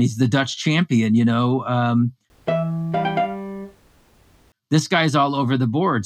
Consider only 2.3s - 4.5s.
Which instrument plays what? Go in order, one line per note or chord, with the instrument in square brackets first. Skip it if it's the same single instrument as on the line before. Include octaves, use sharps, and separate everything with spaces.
[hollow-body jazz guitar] E3 E5
G3 F5
G5
F5